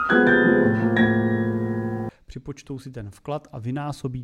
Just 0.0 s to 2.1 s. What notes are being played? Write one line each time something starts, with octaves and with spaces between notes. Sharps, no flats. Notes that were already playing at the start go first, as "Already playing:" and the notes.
Already playing: D#6 F6
F3 G#3 B3 F#6 G#6
C3 G6 A6
F3 G#3 B3
A2
F3 A#3
A2 G#6 A#6